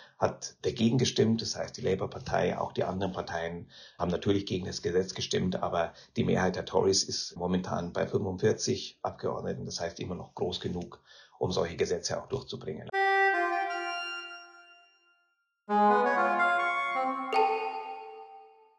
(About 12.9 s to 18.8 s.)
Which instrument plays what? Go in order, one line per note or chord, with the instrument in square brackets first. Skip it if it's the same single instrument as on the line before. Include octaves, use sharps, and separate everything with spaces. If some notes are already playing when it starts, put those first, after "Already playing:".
[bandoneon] G4
F4
G5
F6
[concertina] G#3
B3
C#5
F4
F5
C#6
C4
[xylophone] A4 G5 A5